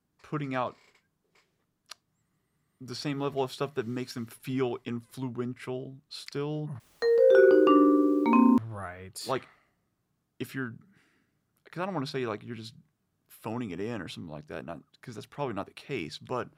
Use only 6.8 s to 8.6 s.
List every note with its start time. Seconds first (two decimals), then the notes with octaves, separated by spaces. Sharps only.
7.02 A#4
7.18 C5
7.30 G4
7.35 F#4
7.51 D#4
7.67 D4
8.26 A#3
8.33 C4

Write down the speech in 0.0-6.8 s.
putting out the same level of stuff that makes them feel influential still.